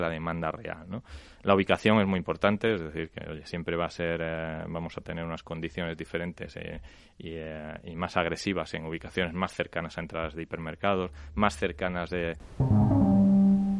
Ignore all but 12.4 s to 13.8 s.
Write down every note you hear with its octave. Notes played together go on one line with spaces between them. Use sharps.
C3
G#2
C3
C#4
G3